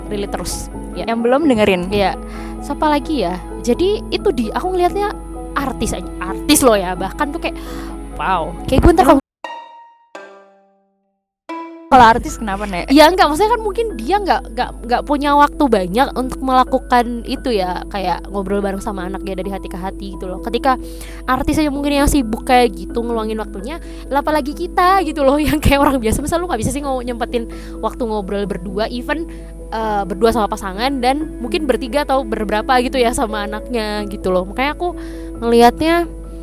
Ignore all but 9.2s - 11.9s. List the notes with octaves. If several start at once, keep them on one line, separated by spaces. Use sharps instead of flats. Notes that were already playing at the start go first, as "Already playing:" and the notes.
A#5
G3
E4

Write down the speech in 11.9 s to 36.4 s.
kalau artis kenapa nek Ya enggak, maksudnya kan mungkin dia nggak nggak nggak punya waktu banyak untuk melakukan itu ya kayak ngobrol bareng sama anaknya dari hati ke hati gitu loh. Ketika artis aja mungkin yang sibuk kayak gitu ngeluangin waktunya, apalagi kita gitu loh yang kayak orang biasa. Misal lu nggak bisa sih ngomong nyempetin waktu ngobrol berdua, even eh, berdua sama pasangan dan mungkin bertiga atau berberapa gitu ya sama anaknya gitu loh. Makanya aku ngelihatnya